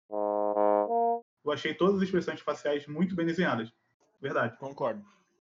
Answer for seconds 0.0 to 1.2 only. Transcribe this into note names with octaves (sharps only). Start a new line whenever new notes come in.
G#2
G#2
A#3